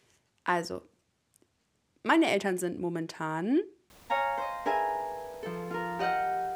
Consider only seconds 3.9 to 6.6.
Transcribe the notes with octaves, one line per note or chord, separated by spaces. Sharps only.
C#5 F5 G#5 A#5
C5 D#5
D4 G#4 A#4 B4 E5 G#5
F3 A4
F4 A#4
G4 D#5 F#5 F6 G6